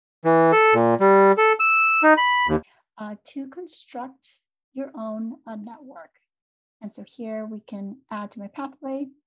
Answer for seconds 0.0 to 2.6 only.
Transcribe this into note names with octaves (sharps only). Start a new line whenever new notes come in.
E3
A4
A#2
G3
A4
E6
D#4
B5
D#2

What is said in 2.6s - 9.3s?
uh, to construct your own uh, network. And so here we can add to my pathway